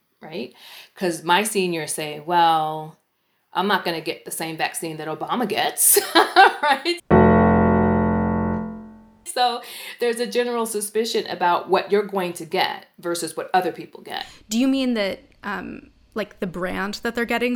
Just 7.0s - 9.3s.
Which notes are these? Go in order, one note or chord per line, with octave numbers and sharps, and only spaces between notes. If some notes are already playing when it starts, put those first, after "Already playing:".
F1 F#4